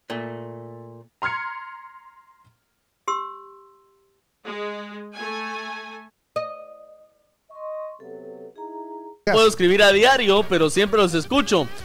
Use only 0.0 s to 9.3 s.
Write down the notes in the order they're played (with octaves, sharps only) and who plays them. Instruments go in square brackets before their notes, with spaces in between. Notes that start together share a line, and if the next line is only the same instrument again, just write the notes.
[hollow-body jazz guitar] A#2 A3
[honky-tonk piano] A#5 C6 F6 G#6 C#7
[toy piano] G4 C6 E6
[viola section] G#3
A3 G#5
[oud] D#5
[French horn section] D#5 [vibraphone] C6 C#6
[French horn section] C3 F#3 B3 [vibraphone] A4
[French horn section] D#4 E4 [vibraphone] G#4 A#5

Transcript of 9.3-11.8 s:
No puedo escribir a diario, pero siempre los escucho.